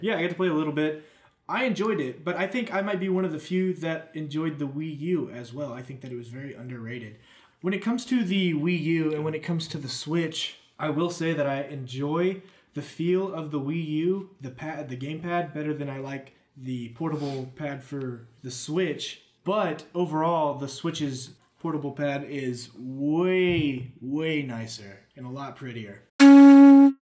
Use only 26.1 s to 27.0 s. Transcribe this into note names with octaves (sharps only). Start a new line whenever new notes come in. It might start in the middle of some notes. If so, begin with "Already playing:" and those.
C#4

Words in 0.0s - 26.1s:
Yeah, I got to play a little bit. I enjoyed it, but I think I might be one of the few that enjoyed the Wii U as well. I think that it was very underrated. When it comes to the Wii U and when it comes to the Switch, I will say that I enjoy the feel of the Wii U, the pad, the gamepad better than I like the portable pad for the Switch. But overall, the Switch's portable pad is way way nicer and a lot prettier.